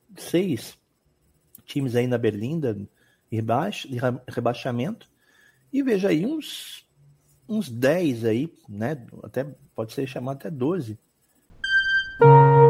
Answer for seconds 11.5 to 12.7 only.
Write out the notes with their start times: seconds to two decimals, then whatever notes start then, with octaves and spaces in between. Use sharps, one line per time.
11.64 G6
12.21 C#3 A#4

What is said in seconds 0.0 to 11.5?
seis times aí na Berlinda de rebaixamento. E veja aí uns uns 10 aí, né? Até pode ser chamado até 12